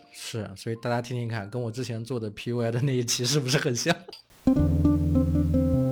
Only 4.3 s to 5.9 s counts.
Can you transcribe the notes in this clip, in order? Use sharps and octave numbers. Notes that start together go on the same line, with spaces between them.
C4
E2 D3 D4
D4
C4
D4
C4
C3